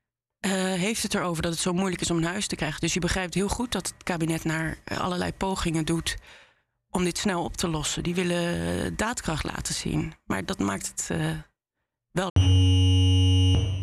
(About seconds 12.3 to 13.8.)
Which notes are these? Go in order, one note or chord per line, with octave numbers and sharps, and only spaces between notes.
F#2